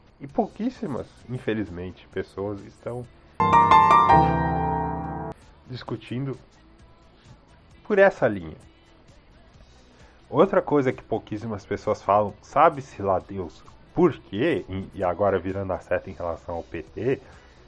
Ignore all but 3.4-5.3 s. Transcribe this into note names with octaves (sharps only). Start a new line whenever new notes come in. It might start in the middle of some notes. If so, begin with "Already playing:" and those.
Already playing: G2 E3 A#3 A5 C6
A#5 D6
A5 C6
A#5 D6
D2 C3 E3 G5 A#5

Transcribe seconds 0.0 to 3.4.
e pouquíssimas, infelizmente, pessoas estão